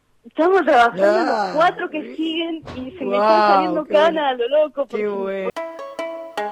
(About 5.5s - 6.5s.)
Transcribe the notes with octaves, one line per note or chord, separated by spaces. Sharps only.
E4
C#5
E4
G#3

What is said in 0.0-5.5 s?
Estamos trabajando Ah. los cuatro que siguen y se me están saliendo canas a lo loco porque, bueno.